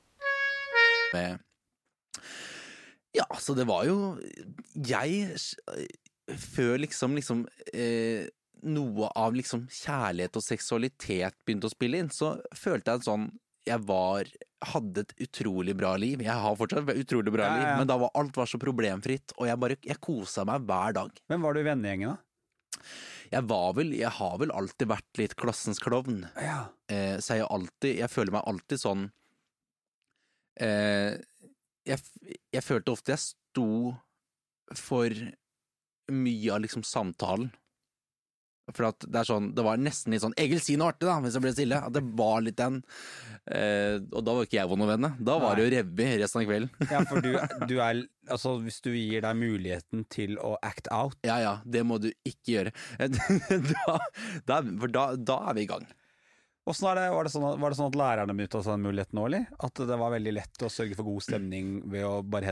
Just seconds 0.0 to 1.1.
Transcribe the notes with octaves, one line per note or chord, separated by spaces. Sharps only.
C#5
A#4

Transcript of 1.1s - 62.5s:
med. Ja, så det var jo Jeg Før liksom, liksom eh, noe av liksom kjærlighet og seksualitet begynte å spille inn, så følte jeg sånn Jeg var Hadde et utrolig bra liv. Jeg har fortsatt et utrolig bra Ja, ja, liv, men da var alt var så problemfritt, og jeg bare Jeg kosa meg hver dag. Hvem var du i vennegjengen, da? Jeg var vel Jeg har vel alltid vært litt klassens klovn. Ja. Eh, så jeg, alltid, jeg føler meg alltid sånn eh, jeg, jeg følte ofte jeg sto for mye av liksom samtalen. For at det er sånn, det var nesten litt sånn 'Egil, si noe artig', da, hvis jeg ble stille. At det var litt den. Eh, og da var ikke jeg vond å vende. Da var det jo revy resten av kvelden. Ja, for du, du er Altså, hvis du gir deg muligheten til å act out Ja ja, det må du ikke gjøre. da, da, for da, da er vi i gang. Det, var, det sånn var det sånn at lærerne benytta seg av den muligheten nå, eller? At det var veldig lett å sørge for god stemning ved å bare